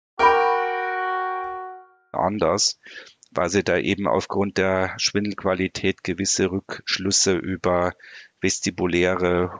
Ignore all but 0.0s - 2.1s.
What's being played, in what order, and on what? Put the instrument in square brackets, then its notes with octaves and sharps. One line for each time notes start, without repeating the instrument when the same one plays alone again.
[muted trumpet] F#4 [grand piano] A#4 G5 [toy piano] B5 D6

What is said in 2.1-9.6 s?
anders, weil sie da eben aufgrund der Schwindelqualität gewisse Rückschlüsse über vestibuläre